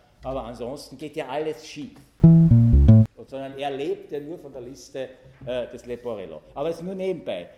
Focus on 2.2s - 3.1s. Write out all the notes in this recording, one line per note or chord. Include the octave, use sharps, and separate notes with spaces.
E3
A#2
C#2
A2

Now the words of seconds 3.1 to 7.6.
sondern er lebte nur von der Liste äh, des Leporello. Aber es ist nur nebenbei.